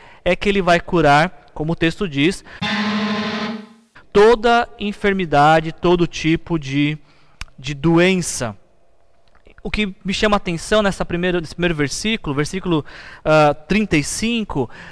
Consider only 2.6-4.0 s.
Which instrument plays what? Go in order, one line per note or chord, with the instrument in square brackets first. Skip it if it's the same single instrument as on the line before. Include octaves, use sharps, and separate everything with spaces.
[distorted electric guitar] G#3 A3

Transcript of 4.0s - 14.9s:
toda enfermidade, todo tipo de de doença. O que me chama a atenção nessa primeira, nesse primeiro versículo, versículo uh, ah, 35,